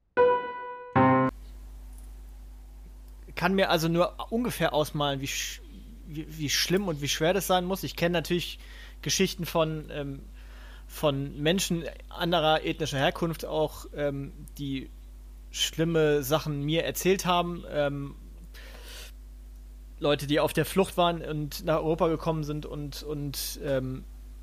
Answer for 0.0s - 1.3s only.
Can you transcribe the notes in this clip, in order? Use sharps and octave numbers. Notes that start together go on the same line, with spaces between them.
B4
C3